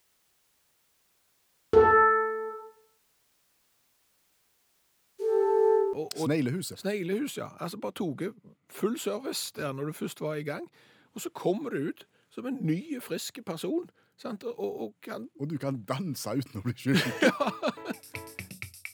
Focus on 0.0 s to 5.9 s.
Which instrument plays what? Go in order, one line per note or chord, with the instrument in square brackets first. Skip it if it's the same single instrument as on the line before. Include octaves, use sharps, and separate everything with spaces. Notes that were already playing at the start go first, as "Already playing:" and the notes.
[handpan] A4
[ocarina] G4 [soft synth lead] A4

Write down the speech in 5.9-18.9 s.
Og, og sneglehuset. Sneglehus, ja. Altså bare tok full service der når du først var i gang, og så kommer du ut som en ny, frisk person, sant? Og, og, kan Og du kan danse uten å bli skyldig.